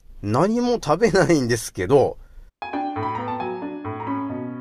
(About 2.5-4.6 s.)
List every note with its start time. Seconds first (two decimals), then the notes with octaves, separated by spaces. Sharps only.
2.62 G#5
2.73 D4 G5
2.96 A2
3.03 B5
3.15 B3 A#5
3.28 A5
3.40 F#3 G#5
3.62 D4
3.85 A2
4.00 A#5
4.07 C#4 B5
4.29 B2